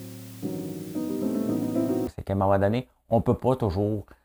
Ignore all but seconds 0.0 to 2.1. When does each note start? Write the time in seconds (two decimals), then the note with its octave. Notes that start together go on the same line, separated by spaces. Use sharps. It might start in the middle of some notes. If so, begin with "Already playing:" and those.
Already playing: A2 F#3 C4
0.42 A1 G2 D#3 F#3
0.95 B3 D#4
1.09 G3 B3
1.22 A3 C4
1.35 A3 C4
1.48 A1 A2 F#3 B3 D#4
1.61 B3 D#4
1.75 C4 E4
1.88 D#4 F#4